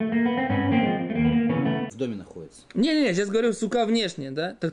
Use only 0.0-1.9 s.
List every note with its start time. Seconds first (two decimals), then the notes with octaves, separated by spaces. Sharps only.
0.00 A3
0.12 A#3
0.26 B3
0.38 C4
0.49 G#2 B3 C#4
0.72 A#3 C4
0.83 F3 G#3
1.10 A3
1.16 D#2 A#3
1.25 B3
1.32 A#3
1.49 C#3 E3 B3 C#4
1.65 A3 B3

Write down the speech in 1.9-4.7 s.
в доме находится. Не-не-не, сейчас говорю сука внешне, да? Так